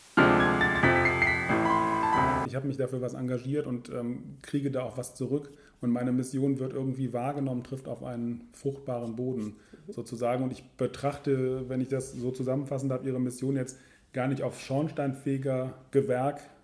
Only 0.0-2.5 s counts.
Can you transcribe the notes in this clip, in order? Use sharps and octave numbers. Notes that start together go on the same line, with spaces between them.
D2 C3 F3 G#3 D4 F6
G#6
A6
A6
F2 C3 F3 B6
B6
C7
C7
B6
A1 A2 E3
B5
C6
B5
A5
E1 D2 C3 B5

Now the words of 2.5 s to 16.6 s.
ich habe mich dafür was engagiert und ähm, kriege da auch was zurück und meine Mission wird irgendwie wahrgenommen, trifft auf einen fruchtbaren Boden sozusagen. Und ich betrachte, wenn ich das so zusammenfassen darf, Ihre Mission jetzt gar nicht auf schornsteinfähiger Gewerk